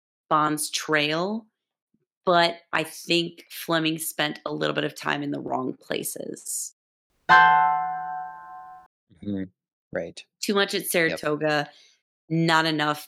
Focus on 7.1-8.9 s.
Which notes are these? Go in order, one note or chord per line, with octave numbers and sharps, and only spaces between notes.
F#5 A5 C6 E6 G6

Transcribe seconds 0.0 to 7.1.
Bond's trail, but I think Fleming spent a little bit of time in the wrong places.